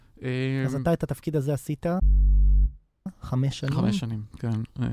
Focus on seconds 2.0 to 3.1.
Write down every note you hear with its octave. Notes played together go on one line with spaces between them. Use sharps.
G1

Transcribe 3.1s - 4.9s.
חמש שנים? חמש שנים, כן.